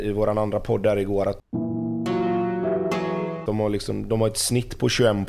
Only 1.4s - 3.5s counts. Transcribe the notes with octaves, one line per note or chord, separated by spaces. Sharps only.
A#2 E3
F#3 F4
E3 G4 E5
F#3 G#4 C#6